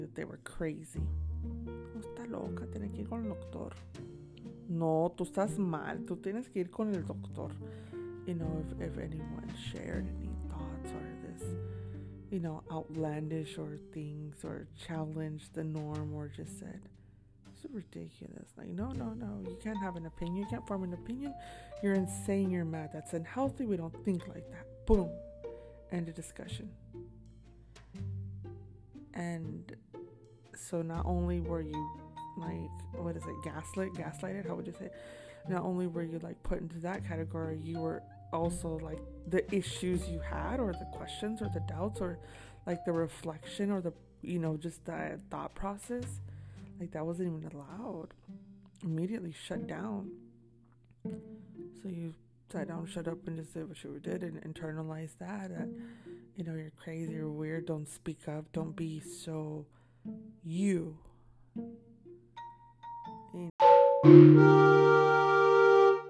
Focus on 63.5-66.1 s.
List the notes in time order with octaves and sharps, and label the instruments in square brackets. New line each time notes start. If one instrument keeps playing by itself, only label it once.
[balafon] B4 C#5 A5
D3 D#4 F4
[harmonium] G4 A#4